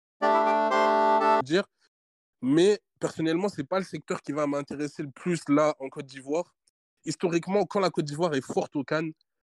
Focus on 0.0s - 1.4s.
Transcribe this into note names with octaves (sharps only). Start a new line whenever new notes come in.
A3 D4 G4 D5
E4 E5
G4 G5
A3 D4 G4 C5 C6
A3 D4 G4 A4 A5